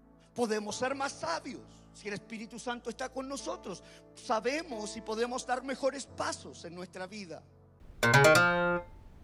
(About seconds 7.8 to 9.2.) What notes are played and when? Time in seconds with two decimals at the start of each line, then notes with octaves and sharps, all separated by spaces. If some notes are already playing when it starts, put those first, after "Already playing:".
8.03 A#2
8.14 C#3
8.24 D#3
8.35 F3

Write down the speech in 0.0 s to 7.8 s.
Podemos ser más sabios. Si el Espíritu Santo está con nosotros, sabemos y podemos dar mejores pasos en nuestra vida